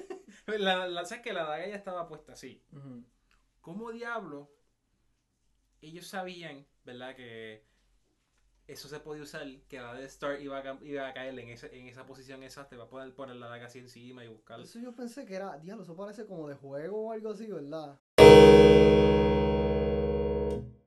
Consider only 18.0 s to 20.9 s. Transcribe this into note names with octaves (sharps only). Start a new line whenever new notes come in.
C#2 D#3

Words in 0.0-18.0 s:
la, la, ¿Sabes que la daga ya estaba puesta así? Ujú. ¿Cómo diablo ellos sabían, verdad, que eso se podía usar, que la Death Star iba a, iba a caer en, ese, en esa posición exacta, iba a poder poner la daga así encima y buscar... Eso yo pensé que era, diablo, eso parece como de juego o algo así, ¿verdad?